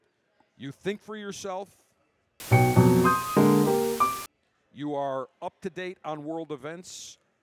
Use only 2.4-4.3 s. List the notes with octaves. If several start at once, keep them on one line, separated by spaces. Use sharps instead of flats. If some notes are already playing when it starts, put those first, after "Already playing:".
B1 B2 G5 C#7
F2 B2 F#3
C6 D#6 G6
D3 G#3 A#3
A#3 G4
D6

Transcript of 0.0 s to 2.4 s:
you think for yourself,